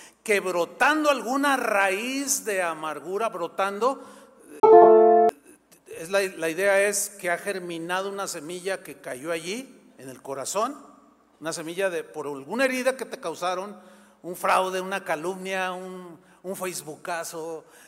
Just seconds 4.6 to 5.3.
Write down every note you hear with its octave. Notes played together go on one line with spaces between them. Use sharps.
A4
F4
A3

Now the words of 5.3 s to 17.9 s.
es la, idea es que ha germinado una semilla que cayó allí, en el corazón, una semilla de por alguna herida que te causaron, un fraude, una calumnia, un, un facebookazo,